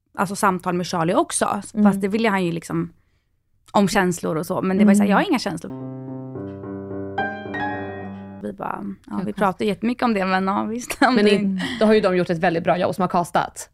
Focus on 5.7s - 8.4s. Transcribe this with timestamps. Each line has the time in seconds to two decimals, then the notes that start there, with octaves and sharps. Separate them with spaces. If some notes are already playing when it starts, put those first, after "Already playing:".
Already playing: C3
5.80 C3
6.08 C3
6.35 G2
6.63 G2
6.91 G2
7.18 G#3 G5 G6
7.45 G2
7.54 A#6
7.60 G#5 G#6
7.73 G2
8.01 G3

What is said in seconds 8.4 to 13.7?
Vi bara, ja, vi pratade jättemycket om det, men ja visst. Men det, det, då har ju de gjort ett väldigt bra jobb som har castat.